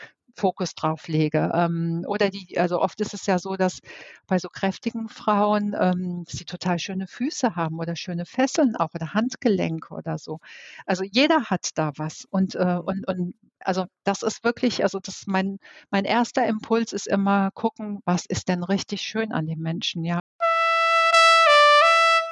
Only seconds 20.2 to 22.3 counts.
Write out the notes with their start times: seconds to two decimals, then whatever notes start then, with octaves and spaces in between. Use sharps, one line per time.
20.43 E5
21.13 E5
21.47 D5
21.82 E5